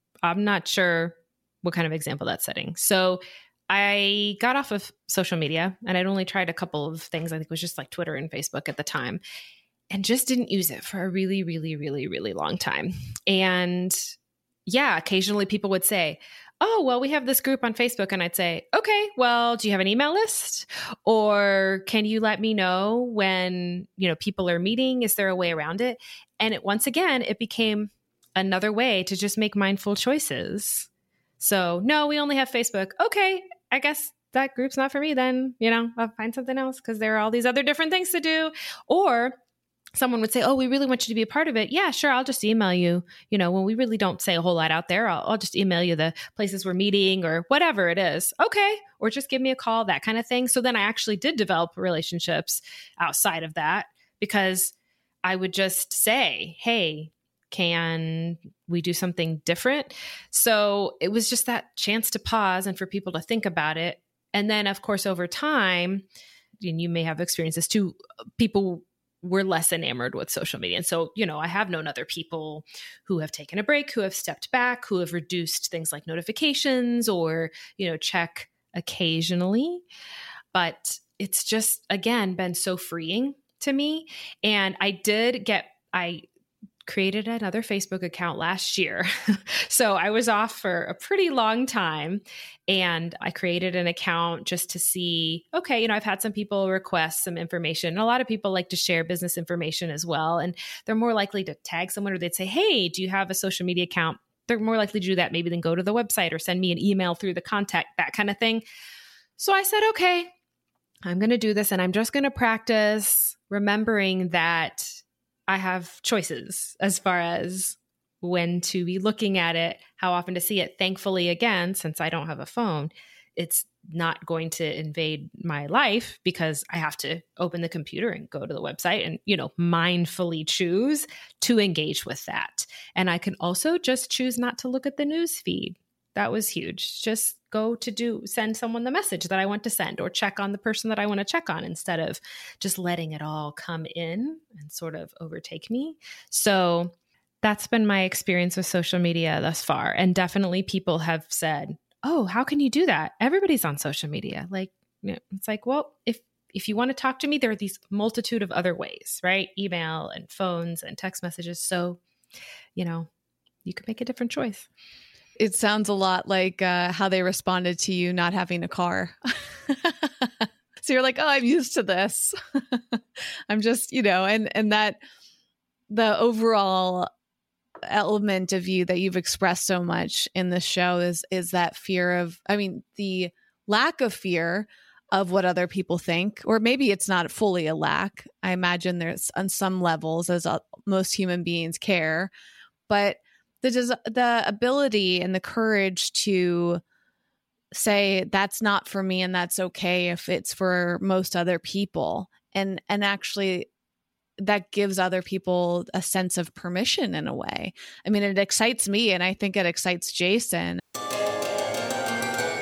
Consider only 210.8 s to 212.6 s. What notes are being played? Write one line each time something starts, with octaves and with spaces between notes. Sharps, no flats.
G#2 D5
F3 G#3
G#2
F3 G#3
A2
F3 A#3
A2 G5
F3 A#3
D2 G5
F5
C#3 E3 F#5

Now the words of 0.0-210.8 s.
I'm not sure what kind of example that's setting. So I got off of social media and I'd only tried a couple of things. I think it was just like Twitter and Facebook at the time and just didn't use it for a really, really, really, really long time. And yeah, occasionally people would say, oh, well, we have this group on Facebook. And I'd say, okay, well, do you have an email list? Or can you let me know when, you know, people are meeting? Is there a way around it? And it, once again, it became another way to just make mindful choices. So, no, we only have Facebook. Okay, I guess that group's not for me then. You know, I'll find something else because there are all these other different things to do. Or someone would say, Oh, we really want you to be a part of it. Yeah, sure. I'll just email you. You know, when we really don't say a whole lot out there, I'll, I'll, just email you the places we're meeting or whatever it is. Okay. Or just give me a call, that kind of thing. So then I actually did develop relationships outside of that because I would just say, Hey, can we do something different? So it was just that chance to pause and for people to think about it. And then, of course, over time, and you may have experienced this too, people we're less enamored with social media. And so, you know, I have known other people who have taken a break, who have stepped back, who have reduced things like notifications or, you know, check occasionally. But it's just, again, been so freeing to me. And I did get, I created another Facebook account last year. so I was off for a pretty long time and I created an account just to see okay, you know, I've had some people request some information. And A lot of people like to share business information as well and they're more likely to tag someone or they'd say, "Hey, do you have a social media account?" They're more likely to do that maybe than go to the website or send me an email through the contact that kind of thing. So I said, "Okay, I'm going to do this and I'm just going to practice remembering that I have choices as far as when to be looking at it, how often to see it. Thankfully, again, since I don't have a phone, it's not going to invade my life because I have to open the computer and go to the website and, you know, mindfully choose to engage with that. And I can also just choose not to look at the news feed. That was huge. Just go to do send someone the message that I want to send or check on the person that I want to check on instead of just letting it all come in and sort of overtake me. So that's been my experience with social media thus far. And definitely people have said, "Oh, how can you do that? Everybody's on social media." Like it's like, well, if if you want to talk to me, there are these multitude of other ways, right? Email and phones and text messages. So, you know, you could make a different choice. It sounds a lot like uh, how they responded to you not having a car. so you're like, oh, I'm used to this. I'm just, you know, and and that the overall element of you that you've expressed so much in this show is is that fear of, I mean, the lack of fear of what other people think, or maybe it's not fully a lack. I imagine there's on some levels, as uh, most human beings care, but the the ability and the courage to say that's not for me and that's okay if it's for most other people and and actually that gives other people a sense of permission in a way. I mean, it excites me and I think it excites Jason.